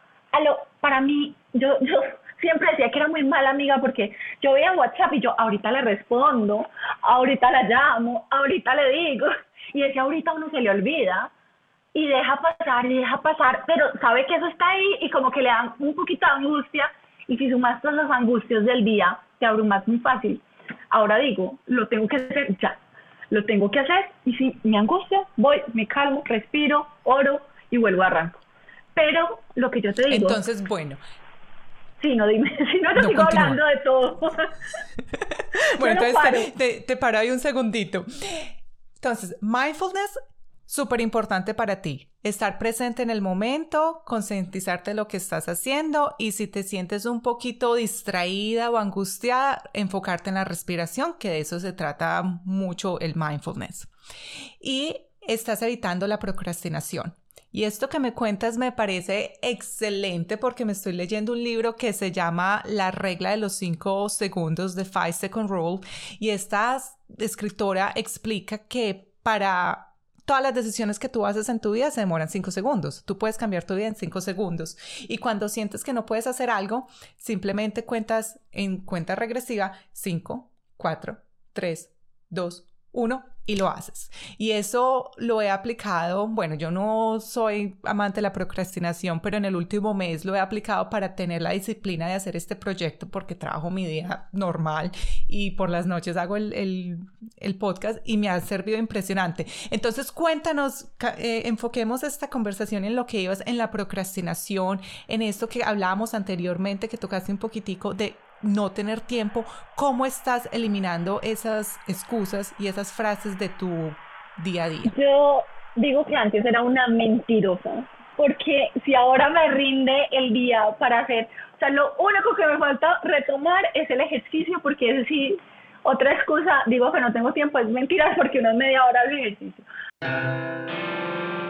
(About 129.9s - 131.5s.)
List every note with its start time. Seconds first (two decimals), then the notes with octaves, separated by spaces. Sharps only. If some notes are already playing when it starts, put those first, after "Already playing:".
130.02 C3 E3
130.69 F3 G3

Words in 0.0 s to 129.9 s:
a lo, para mí, yo, yo siempre decía que era muy mala amiga porque yo veía WhatsApp y yo ahorita le respondo, ahorita la llamo, ahorita le digo, y ese ahorita uno se le olvida y deja pasar y deja pasar, pero sabe que eso está ahí y como que le dan un poquito de angustia y si sumas todas las angustias del día, te abrumas muy fácil. Ahora digo, lo tengo que hacer ya, lo tengo que hacer y si me angustia, voy, me calmo, respiro, oro y vuelvo a arranco. Pero lo que yo te digo... Entonces, bueno, Sí, no dime, si no, no, sigo hablando de todo. bueno, entonces Te, te, paro ahí un segundito. Entonces, mindfulness, súper importante para ti. Estar presente en el momento, concientizarte de lo que estás haciendo y si te sientes un poquito distraída o angustiada, enfocarte en la respiración, que de eso se trata mucho el mindfulness. Y estás evitando la procrastinación. Y esto que me cuentas me parece excelente porque me estoy leyendo un libro que se llama La regla de los cinco segundos de Five Second Rule y esta escritora explica que para todas las decisiones que tú haces en tu vida se demoran cinco segundos. Tú puedes cambiar tu vida en cinco segundos. Y cuando sientes que no puedes hacer algo, simplemente cuentas en cuenta regresiva cinco, cuatro, tres, dos, uno y lo haces. Y eso lo he aplicado, bueno, yo no soy amante de la procrastinación, pero en el último mes lo he aplicado para tener la disciplina de hacer este proyecto porque trabajo mi día normal y por las noches hago el, podcast y me ha servido impresionante. Entonces cuéntanos, eh, enfoquemos esta conversación en lo que ibas en la procrastinación, en esto que hablábamos anteriormente, que tocaste un poquitico de no tener tiempo, ¿cómo estás eliminando esas excusas y esas frases de tu día a día? Yo digo que antes era una mentirosa, porque si ahora me rinde el día para hacer, o sea, lo único que me falta retomar es el ejercicio, porque es sí, otra excusa, digo que no tengo tiempo, es mentira, porque es media hora de ejercicio,